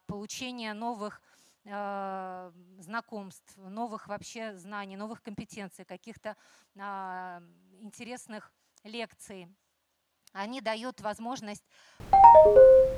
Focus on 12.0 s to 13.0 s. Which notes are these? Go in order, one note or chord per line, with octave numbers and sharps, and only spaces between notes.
G5
A#5
D#5
G#4
C5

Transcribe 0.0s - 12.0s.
получения новых а, знакомств, новых вообще знаний, новых компетенций, каких-то интересных лекций. Они дают возможность